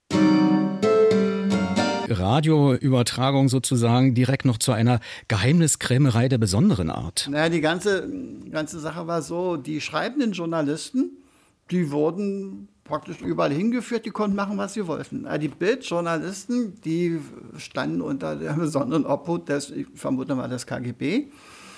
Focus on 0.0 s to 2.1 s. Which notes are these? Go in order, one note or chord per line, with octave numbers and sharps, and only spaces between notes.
C3 D#3 F#3 G3 D5
A4 C5 E5
G3
F#2 A#4 F5
A#3 G4 D5 F5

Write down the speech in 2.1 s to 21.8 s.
Radioübertragung sozusagen direkt noch zu einer Geheimniskrämerei der besonderen Art. Naja, die ganze, ganze Sache war so, die schreibenden Journalisten, die wurden praktisch überall hingeführt, die konnten machen, was sie wollten. Die Bildjournalisten, die standen unter der besonderen Obhut des, ich vermute mal, des KGB.